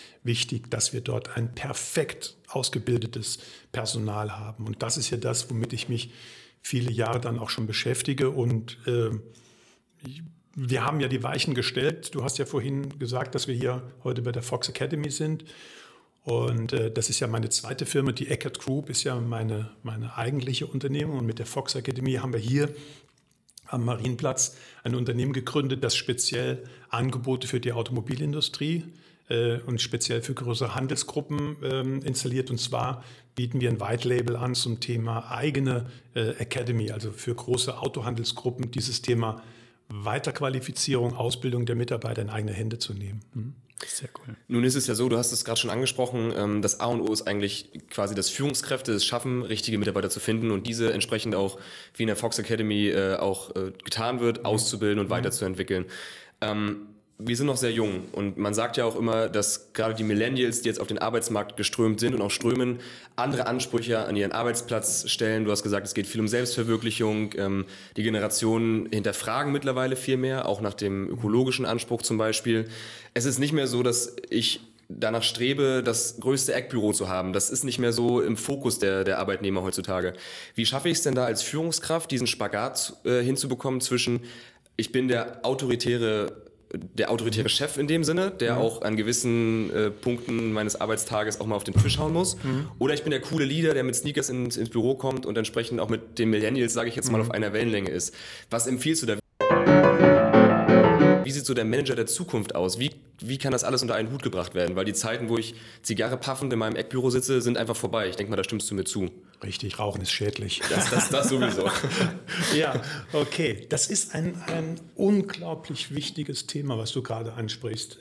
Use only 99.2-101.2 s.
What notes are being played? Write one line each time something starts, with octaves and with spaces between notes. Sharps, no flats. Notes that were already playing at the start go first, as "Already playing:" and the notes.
C5
G1 B4
F#2 D3 F#3
G1 B4
F#2 D3 F#3
A1
A2 F#3 A3 C4
A1
A2 F#3 A3 C4
E2 A4
D3 F#3 B3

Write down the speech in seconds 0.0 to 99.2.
wichtig, dass wir dort ein perfekt ausgebildetes Personal haben. Und das ist ja das, womit ich mich viele Jahre dann auch schon beschäftige. Und äh, wir haben ja die Weichen gestellt. Du hast ja vorhin gesagt, dass wir hier heute bei der Fox Academy sind. Und äh, das ist ja meine zweite Firma. Die Eckert Group ist ja meine, meine eigentliche Unternehmung. Und mit der Fox Academy haben wir hier am Marienplatz ein Unternehmen gegründet, das speziell Angebote für die Automobilindustrie äh, und speziell für größere Handelsgruppen ähm, installiert. Und zwar bieten wir ein White Label an zum Thema eigene äh, Academy, also für große Autohandelsgruppen dieses Thema Weiterqualifizierung, Ausbildung der Mitarbeiter in eigene Hände zu nehmen. Mhm. Sehr cool. Nun ist es ja so, du hast es gerade schon angesprochen, ähm, das A und O ist eigentlich quasi, dass Führungskräfte es schaffen, richtige Mitarbeiter zu finden und diese entsprechend auch, wie in der Fox Academy äh, auch äh, getan wird, mhm. auszubilden und weiterzuentwickeln. Ähm, wir sind noch sehr jung und man sagt ja auch immer, dass gerade die Millennials, die jetzt auf den Arbeitsmarkt geströmt sind und auch strömen, andere Ansprüche an ihren Arbeitsplatz stellen. Du hast gesagt, es geht viel um Selbstverwirklichung. Ähm, die Generationen hinterfragen mittlerweile viel mehr, auch nach dem ökologischen Anspruch zum Beispiel. Es ist nicht mehr so, dass ich danach strebe, das größte Eckbüro zu haben. Das ist nicht mehr so im Fokus der, der Arbeitnehmer heutzutage. Wie schaffe ich es denn da als Führungskraft, diesen Spagat äh, hinzubekommen zwischen, ich bin der autoritäre der autoritäre Chef in dem Sinne, der mhm. auch an gewissen äh, Punkten meines Arbeitstages auch mal auf den Tisch hauen muss. Mhm. Oder ich bin der coole Leader, der mit Sneakers ins, ins Büro kommt und entsprechend auch mit den Millennials, sage ich jetzt mal, mhm. auf einer Wellenlänge ist. Was empfiehlst du da?